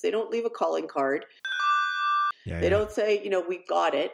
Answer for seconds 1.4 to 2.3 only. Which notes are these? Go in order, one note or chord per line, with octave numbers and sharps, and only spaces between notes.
G6
F#6
D6